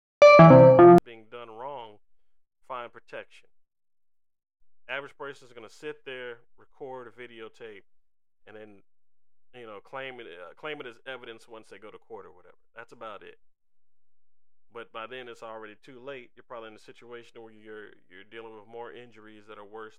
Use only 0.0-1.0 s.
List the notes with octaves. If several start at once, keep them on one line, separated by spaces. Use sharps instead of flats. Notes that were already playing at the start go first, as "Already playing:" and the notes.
D5
E3
C3
F3